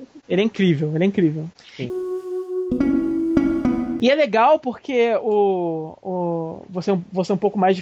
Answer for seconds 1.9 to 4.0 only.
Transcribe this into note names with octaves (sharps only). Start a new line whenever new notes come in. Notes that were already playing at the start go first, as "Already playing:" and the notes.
Already playing: F#4
B3 F#4
C#4 E4
C#4
B3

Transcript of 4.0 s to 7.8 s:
E é legal porque o, o você, é um- você é um pouco mais de